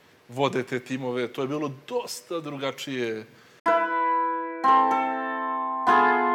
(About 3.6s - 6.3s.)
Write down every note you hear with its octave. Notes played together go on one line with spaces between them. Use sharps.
E4 B4
C4 A4
A4
B3 F4 G#4 A4